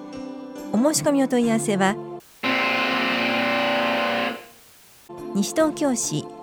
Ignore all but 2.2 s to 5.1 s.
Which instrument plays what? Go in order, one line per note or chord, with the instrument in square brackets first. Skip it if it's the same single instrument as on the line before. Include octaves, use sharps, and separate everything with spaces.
[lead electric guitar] A#2 C4